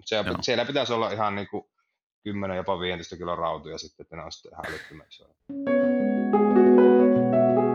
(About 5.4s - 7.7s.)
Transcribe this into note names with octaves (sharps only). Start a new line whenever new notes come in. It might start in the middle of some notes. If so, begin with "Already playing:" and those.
C#4
B3 C#5
B3
G#3
F#4
G#3 G#4
B3
F#4
B3
B4
F#4
B3 C#5
B2
F#4 E5
F#4
G#4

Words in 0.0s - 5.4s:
Mutta siellä, siellä pitäisi olla ihan niin kuin 10 jopa 15 kilon rautuja sitten, että ne on sitten ihan älyttömän isoja.